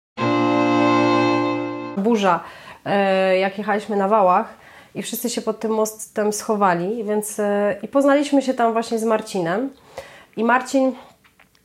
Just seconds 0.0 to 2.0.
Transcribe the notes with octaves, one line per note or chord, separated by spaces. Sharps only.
A#2 D4 C5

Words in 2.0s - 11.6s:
burza, e, jak jechaliśmy na wałach i wszyscy się pod tym mostem schowali, więc e, i poznaliśmy się tam właśnie z Marcinem i Marcin,